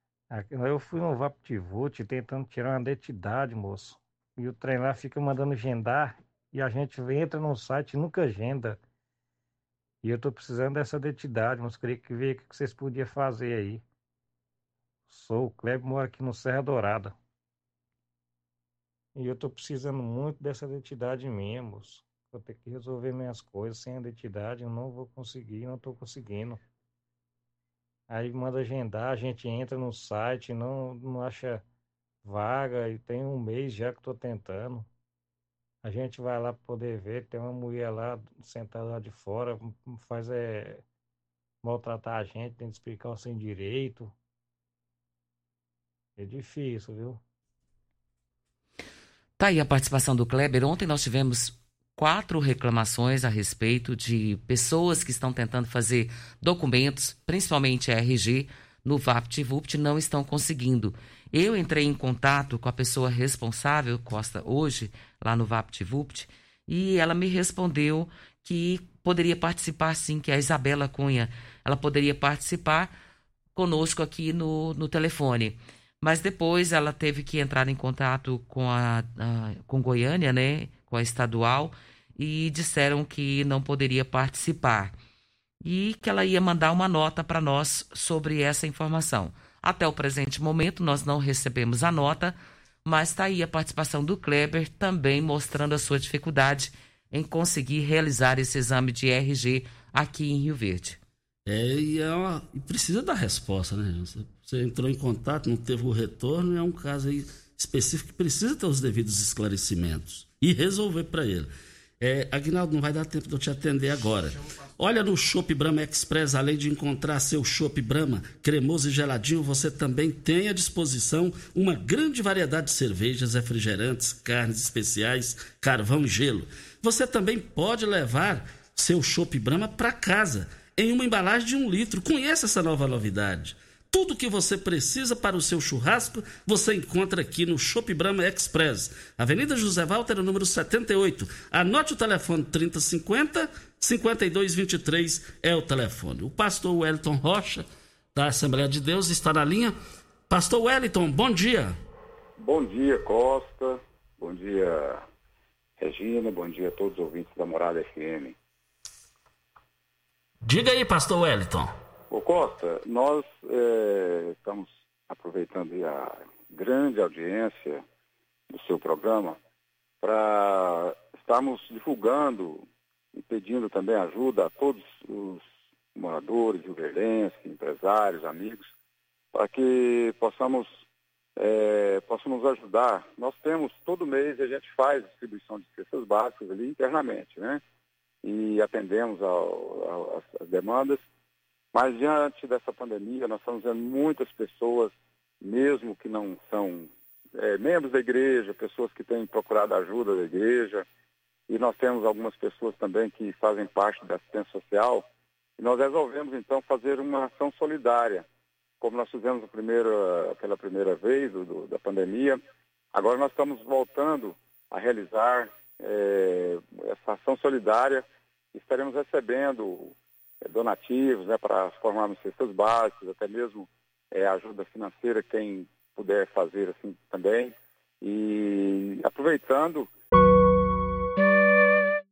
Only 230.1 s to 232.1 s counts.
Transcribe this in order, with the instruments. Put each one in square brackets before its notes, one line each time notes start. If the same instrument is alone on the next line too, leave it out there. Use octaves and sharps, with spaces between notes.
[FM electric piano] A1 D#2 F#3 [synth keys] B4 C#6
[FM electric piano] G3 [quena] D5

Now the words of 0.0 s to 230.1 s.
Eu fui no VaptVult tentando tirar uma identidade, moço. E o trem lá fica mandando agendar e a gente entra no site e nunca agenda. E eu tô precisando dessa identidade, mas queria que ver o que vocês podiam fazer aí. Sou o Kleber, moro aqui no Serra Dourada. E eu tô precisando muito dessa identidade moço. Vou ter que resolver minhas coisas sem a identidade, eu não vou conseguir, não tô conseguindo. Aí manda agendar, a gente entra no site, não, não acha vaga, e tem um mês já que tô tentando. A gente vai lá poder ver, tem uma mulher lá sentada lá de fora, faz é, maltratar a gente, tem que explicar o sem direito. É difícil, viu? Tá aí a participação do Kleber. Ontem nós tivemos quatro reclamações a respeito de pessoas que estão tentando fazer documentos, principalmente RG, no VaptVupt, não estão conseguindo. Eu entrei em contato com a pessoa responsável, Costa, hoje, lá no VaptVupt, e ela me respondeu que poderia participar sim, que é a Isabela Cunha. Ela poderia participar conosco aqui no, no telefone. Mas depois ela teve que entrar em contato com a, a, com Goiânia, né, com a estadual, e disseram que não poderia participar. E que ela ia mandar uma nota para nós sobre essa informação. Até o presente momento nós não recebemos a nota, mas está aí a participação do Kleber também mostrando a sua dificuldade em conseguir realizar esse exame de RG aqui em Rio Verde. É, e, é uma, e precisa dar resposta, né? Você, você, entrou em contato, não teve o retorno, é um caso aí específico que precisa ter os devidos esclarecimentos e resolver para ele. É, Agnaldo, não vai dar tempo de eu te atender agora. Olha no Shop Brahma Express, além de encontrar seu Shop Brahma cremoso e geladinho, você também tem à disposição uma grande variedade de cervejas, refrigerantes, carnes especiais, carvão e gelo. Você também pode levar seu Shop Brahma para casa em uma embalagem de um litro. Conheça essa nova novidade. Tudo que você precisa para o seu churrasco, você encontra aqui no Shop Brahma Express. Avenida José Walter, número 78. Anote o telefone 3050 5223 é o telefone. O pastor Wellington Rocha, da Assembleia de Deus, está na linha. Pastor Wellington, bom dia. Bom dia, Costa. Bom dia, Regina. Bom dia a todos os ouvintes da Morada FM. Diga aí, pastor Wellington. Ô Costa, nós é, estamos aproveitando a grande audiência do seu programa para estarmos divulgando e pedindo também ajuda a todos os moradores, rioverdenses, empresários, amigos, para que possamos, é, possamos ajudar. Nós temos, todo mês a gente faz distribuição de cestas básicas ali internamente, né? E atendemos às demandas mas diante dessa pandemia, nós estamos vendo muitas pessoas, mesmo que não são é, membros da igreja, pessoas que têm procurado ajuda da igreja, e nós temos algumas pessoas também que fazem parte da assistência social, e nós resolvemos então fazer uma ação solidária, como nós fizemos primeiro, pela primeira vez do, do, da pandemia. Agora nós estamos voltando a realizar é, essa ação solidária. Estaremos recebendo donativos né, para formarmos cestas básicas, até mesmo é, ajuda financeira, quem puder fazer assim também. E aproveitando